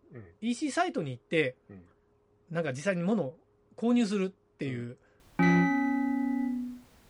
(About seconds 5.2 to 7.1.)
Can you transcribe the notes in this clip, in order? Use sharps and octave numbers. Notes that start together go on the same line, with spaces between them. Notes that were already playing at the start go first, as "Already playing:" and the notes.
F3 C#4 B6
B3